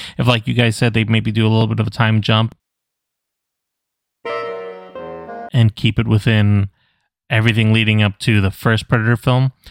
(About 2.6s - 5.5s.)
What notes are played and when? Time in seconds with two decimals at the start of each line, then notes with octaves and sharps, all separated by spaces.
4.25 A#4 D5 E5 A#5 C6
4.45 F#3
4.95 E2 C5
5.27 G#3 A#3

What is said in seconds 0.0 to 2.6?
if like you guys said, they maybe do a little bit of a time jump